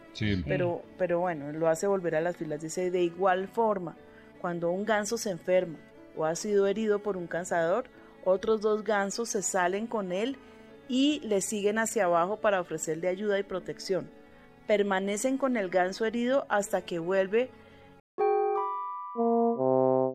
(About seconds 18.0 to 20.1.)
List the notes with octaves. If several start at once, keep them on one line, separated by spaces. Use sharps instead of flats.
F#4 G#4 G5
B5 D6
A#3
C3